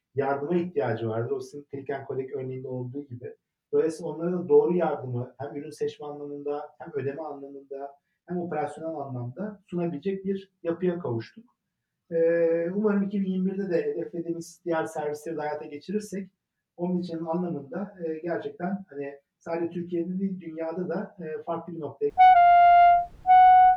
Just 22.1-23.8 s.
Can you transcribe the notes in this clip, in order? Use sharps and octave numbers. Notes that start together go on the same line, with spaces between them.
F#5
F5
F#5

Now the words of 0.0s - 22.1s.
yardıma ihtiyacı vardır. O sizin click and örneğinde olduğu gibi. Dolayısıyla onlara da doğru yardımı hem ürün seçme anlamında hem ödeme anlamında hem operasyonel anlamda sunabilecek bir yapıya kavuştuk. Ee, umarım 2021'de de hedeflediğimiz diğer servisleri de hayata geçirirsek onun için anlamında e, gerçekten hani sadece Türkiye'de değil dünyada da e, farklı bir noktaya